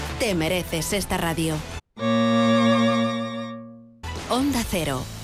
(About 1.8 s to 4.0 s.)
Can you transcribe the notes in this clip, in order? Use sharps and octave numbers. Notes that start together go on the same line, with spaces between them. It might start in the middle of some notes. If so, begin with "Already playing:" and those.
A#2 A#3 C#5 D6 A#6